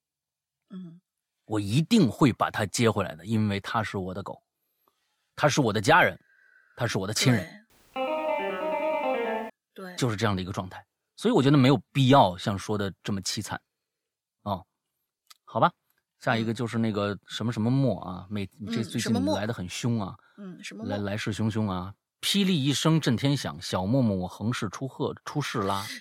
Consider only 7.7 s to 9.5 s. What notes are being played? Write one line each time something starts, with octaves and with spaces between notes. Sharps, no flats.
C4
D#4
D#4
D4
G3
F#3
D#4
D4
D#4
D4
C4
A#3
A3